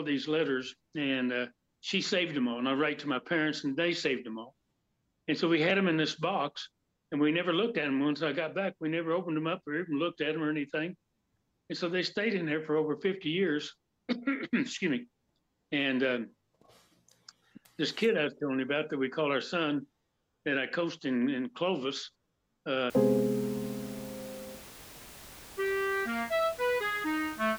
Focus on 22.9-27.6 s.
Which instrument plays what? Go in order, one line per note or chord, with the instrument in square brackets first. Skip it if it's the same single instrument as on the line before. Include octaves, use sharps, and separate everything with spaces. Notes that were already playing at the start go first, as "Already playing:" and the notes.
[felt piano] C3 G#3 B3 G#4 C5
[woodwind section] G4
A#3
E5
B4
G#4
D#4
A3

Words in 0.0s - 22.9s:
these letters and uh, she saved them all. And I write to my parents and they saved them all. And so we had them in this box and we never looked at them. Once I got back, we never opened them up or even looked at them or anything. And so they stayed in there for over 50 years. Excuse me. And um, this kid I was telling you about that we call our son, that I coached in, in Clovis, uh,